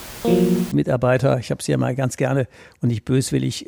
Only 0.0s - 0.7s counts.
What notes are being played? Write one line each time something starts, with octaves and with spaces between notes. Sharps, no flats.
F3 F#3 A#3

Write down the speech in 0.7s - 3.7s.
Mitarbeiter, ich habe sie ja mal ganz gerne und nicht böswillig